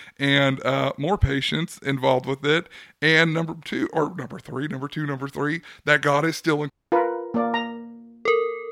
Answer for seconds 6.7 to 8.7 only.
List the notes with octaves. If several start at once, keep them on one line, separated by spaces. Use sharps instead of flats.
F4 A#4 B4
A#3 D5
A#5
A4 A#4